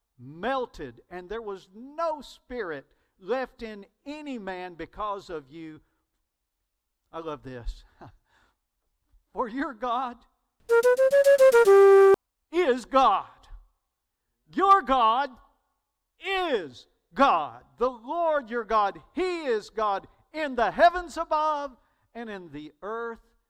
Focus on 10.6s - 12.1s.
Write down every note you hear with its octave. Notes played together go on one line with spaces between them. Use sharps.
A#4
B4
C5
C#5
C#5
C5
A#4
G4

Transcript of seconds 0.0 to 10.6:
melted, and there was no spirit left in any man because of you. I love this. For your God